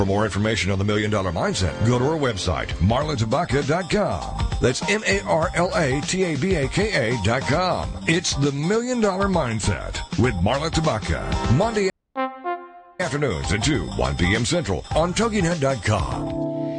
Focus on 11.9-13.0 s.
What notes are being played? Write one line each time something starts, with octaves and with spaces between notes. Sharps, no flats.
C4
F4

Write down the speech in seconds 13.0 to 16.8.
afternoons at 2, 1 p.m. Central on TogiNet.com.